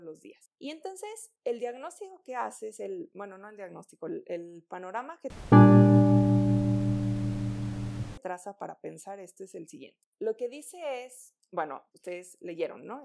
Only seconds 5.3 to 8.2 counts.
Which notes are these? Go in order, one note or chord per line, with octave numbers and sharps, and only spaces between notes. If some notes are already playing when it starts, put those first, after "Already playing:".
A#2 G3 D4 D5 G#5